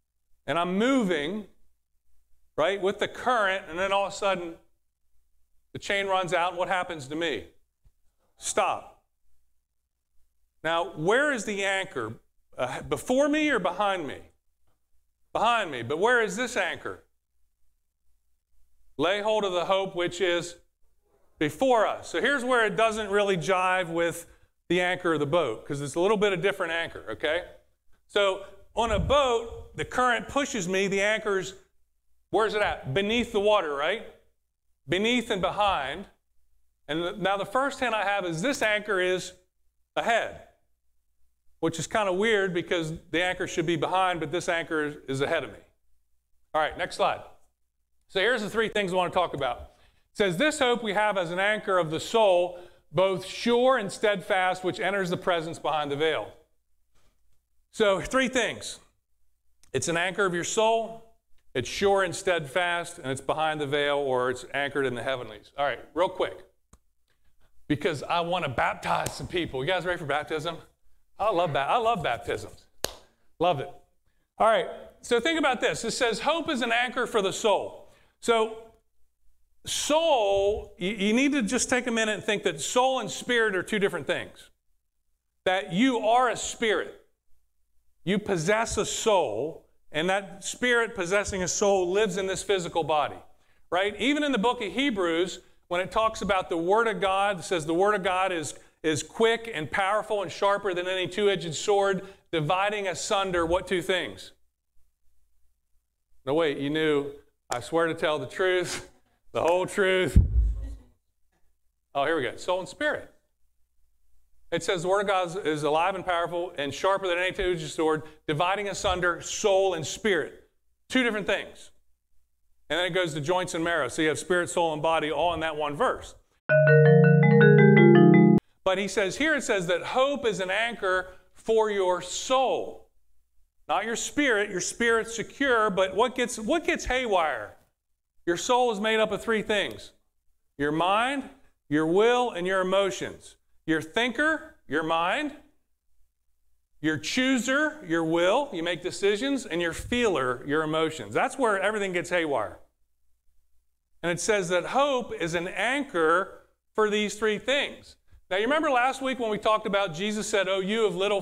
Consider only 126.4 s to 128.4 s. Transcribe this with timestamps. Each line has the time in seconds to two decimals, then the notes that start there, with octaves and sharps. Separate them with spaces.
126.49 D3 D#5
126.67 D3 A#4
126.86 F3 A#4
127.04 D3
127.23 G#3
127.31 A#4
127.41 D3 G#4
127.58 G#3 G4
127.77 G#3 F4
127.95 F3 D#4
128.14 G#3